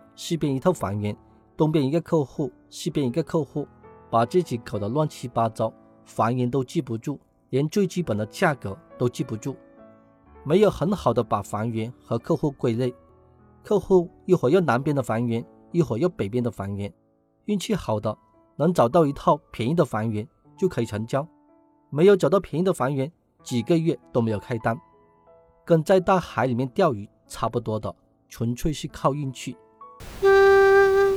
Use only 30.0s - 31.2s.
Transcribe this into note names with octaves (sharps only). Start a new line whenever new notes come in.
G4